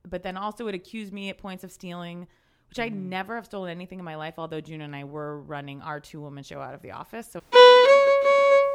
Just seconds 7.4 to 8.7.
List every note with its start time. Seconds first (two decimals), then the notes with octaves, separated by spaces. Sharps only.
7.54 B4
7.87 C#5
8.23 C#5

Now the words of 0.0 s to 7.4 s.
But then also would accuse me at points of stealing, which I never have stolen anything in my life, although June and I were running our two woman show out of the office. So